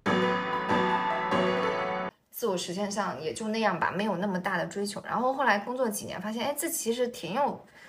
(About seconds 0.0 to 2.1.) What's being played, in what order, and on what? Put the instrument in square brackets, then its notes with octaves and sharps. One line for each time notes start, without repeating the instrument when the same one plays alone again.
[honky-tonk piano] A1 A2 F#3 B3 A4
B4
B5
A1 A2 F#3 B3 A5
A5
E5
A1 A2 F#3 B3 C#5
B4
B4
A4
F#5